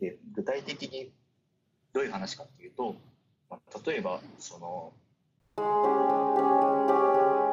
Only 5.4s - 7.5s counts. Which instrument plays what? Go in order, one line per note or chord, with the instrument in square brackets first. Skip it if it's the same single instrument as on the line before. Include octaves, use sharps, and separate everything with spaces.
[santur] G#3
C#4 G4
G#3
C#4 G4
G#3
C#4 G4
G#3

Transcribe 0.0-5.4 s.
で、具体的にどういう話かっていうと、まあ、例えば、その、